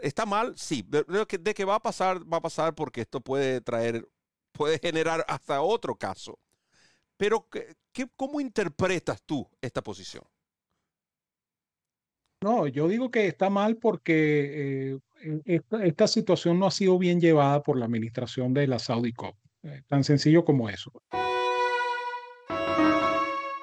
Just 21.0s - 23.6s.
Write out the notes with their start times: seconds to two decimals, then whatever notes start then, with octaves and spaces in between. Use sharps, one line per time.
21.13 F#4 B4
22.50 E4 C#5
22.67 E4
22.78 D#4
22.84 E4
23.02 E4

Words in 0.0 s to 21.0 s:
Está mal, sí, de, de, que va a pasar, va a pasar porque esto puede traer, puede generar hasta otro caso. Pero, ¿qué, ¿cómo interpretas tú esta posición? No, yo digo que está mal porque eh, esta, situación no ha sido bien llevada por la administración de la Saudi Cup. Eh, tan sencillo como eso.